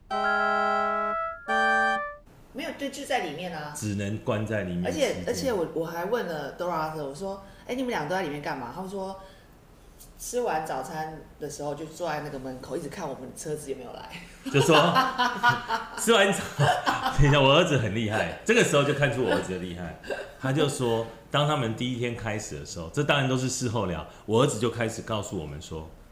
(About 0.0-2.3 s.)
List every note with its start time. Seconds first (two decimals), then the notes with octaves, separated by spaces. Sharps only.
0.11 G#3 E5 G5
0.24 F6 G#6
0.38 E5
1.49 A3 D5 G5 G6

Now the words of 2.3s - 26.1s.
没有对，就在里面啊。只能关在里面而。且而且我我还问了 Dora 我说，哎、你们俩都在里面干嘛？他们说吃完早餐的时候就坐在那个门口，一直看我们车子有没有来。就说吃完早，等一下，我儿子很厉害，这个时候就看出我儿子的厉害。他就说，当他们第一天开始的时候，这当然都是事后聊，我儿子就开始告诉我们说，